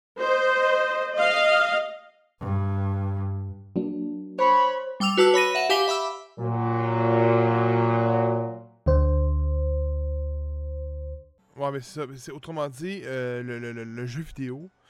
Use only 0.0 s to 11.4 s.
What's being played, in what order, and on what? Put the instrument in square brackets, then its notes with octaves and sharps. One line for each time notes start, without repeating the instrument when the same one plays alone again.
[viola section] C5 D#5
D#5 F5
[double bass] G2
[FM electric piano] F#3 A#3 D4
[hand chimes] C5 [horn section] C#5 B5
[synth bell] G3 G5 D6 E6 F7
F#4 B4 A5 E6 F#6
C#5 B5 A#6 D#7
E5 F#5 E7
G4 F5 G#5 D6 B6 G7
E5 B5 D6 E6
[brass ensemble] A#2 F#3
[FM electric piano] D2 D3 C5